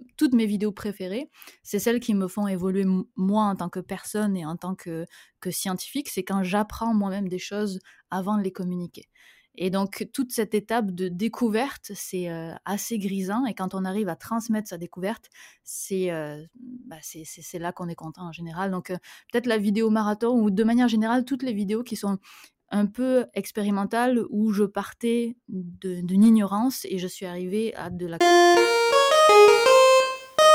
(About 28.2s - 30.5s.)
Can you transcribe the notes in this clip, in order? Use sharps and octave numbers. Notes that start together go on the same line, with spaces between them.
F4
A#4
C#5
D#5
G#4
A#4
C5
D#5